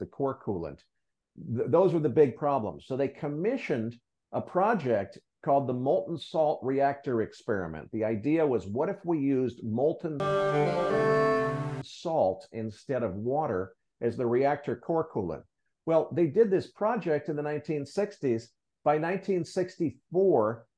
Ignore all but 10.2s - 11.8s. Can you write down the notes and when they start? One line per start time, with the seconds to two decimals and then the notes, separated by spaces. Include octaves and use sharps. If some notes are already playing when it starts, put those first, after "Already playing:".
Already playing: D3 G3
10.52 D3
10.65 F3
10.77 G3
10.90 C3 A3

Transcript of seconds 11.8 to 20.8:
salt instead of water as the reactor core coolant? Well, they did this project in the 1960s. By 1964,